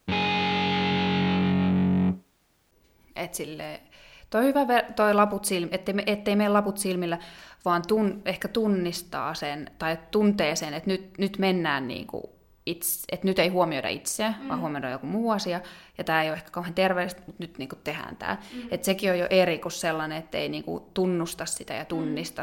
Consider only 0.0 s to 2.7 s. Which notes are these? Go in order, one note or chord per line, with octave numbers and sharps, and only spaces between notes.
F#2 G#4